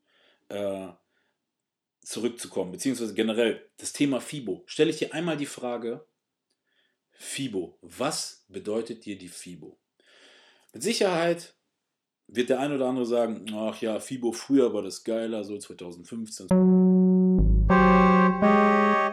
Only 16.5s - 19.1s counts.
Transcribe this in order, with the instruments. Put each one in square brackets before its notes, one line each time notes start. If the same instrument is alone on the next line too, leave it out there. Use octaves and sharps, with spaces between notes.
[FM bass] F#3
G#1
[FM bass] F#3 [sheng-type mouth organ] G4 C5 C#5
[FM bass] G#3 [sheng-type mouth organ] G4 C#5 D#5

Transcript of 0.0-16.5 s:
äh, zurückzukommen, beziehungsweise generell das Thema FIBO. Stelle ich dir einmal die Frage, FIBO, was bedeutet dir die FIBO? Mit Sicherheit wird der ein oder andere sagen, ach ja, FIBO früher war das geiler, so 2015,